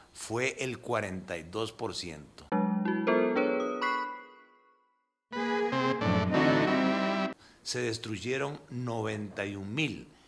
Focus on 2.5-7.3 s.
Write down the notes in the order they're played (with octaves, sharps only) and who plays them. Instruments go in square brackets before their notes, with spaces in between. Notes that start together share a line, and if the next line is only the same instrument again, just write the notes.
[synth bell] F#3 G#3 D4
E4 F#4
B3 F4 A4 A#4 C5
D4 G#4 B4 C#5
D#6
B5 C#6 F#6 B6 C7
[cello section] A#3 G#4 [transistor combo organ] B4
[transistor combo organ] C3 C4
[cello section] F#2 F3 [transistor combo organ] A2 D4
[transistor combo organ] D3 E3 A3 [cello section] C4 D#4 F#4
[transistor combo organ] G3 E4 [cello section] C4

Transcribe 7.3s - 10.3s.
Se destruyeron 91 mil